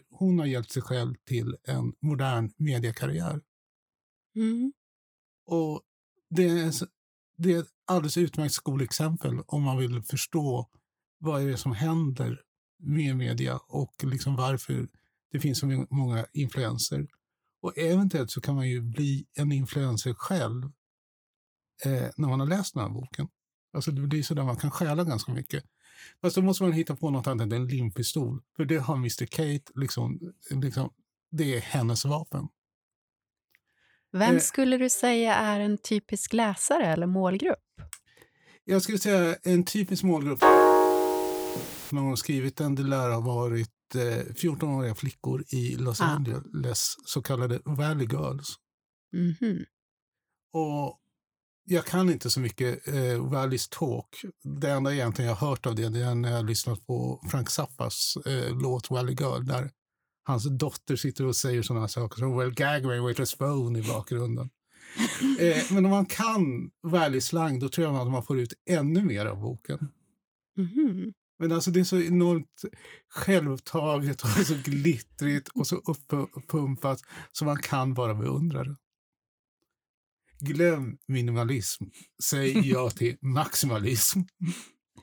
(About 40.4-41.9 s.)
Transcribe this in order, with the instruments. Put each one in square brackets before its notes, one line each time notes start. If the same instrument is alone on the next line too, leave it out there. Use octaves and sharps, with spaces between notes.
[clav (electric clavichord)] D#4 F#4 G#4 A#4 C5 C#5